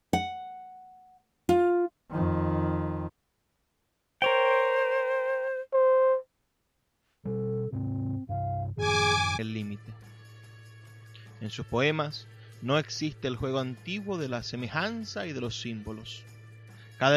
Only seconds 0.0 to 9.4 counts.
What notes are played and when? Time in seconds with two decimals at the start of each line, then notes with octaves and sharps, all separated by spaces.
0.13 F#5
1.49 F4
2.11 F2 D#3
4.22 A#4 C5 C#5 G5
5.73 C5
7.25 B2 G3 A4
7.72 G#2 C3 C4
8.29 G2 C3 F5
8.77 F#2 A2 D#3 G#4 G#5 D6